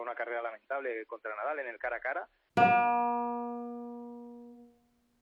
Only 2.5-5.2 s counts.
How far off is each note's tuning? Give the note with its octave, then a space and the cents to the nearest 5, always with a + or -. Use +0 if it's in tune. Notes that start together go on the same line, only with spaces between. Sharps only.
A#3 +45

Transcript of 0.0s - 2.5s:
una carrera lamentable contra Nadal en el cara a cara.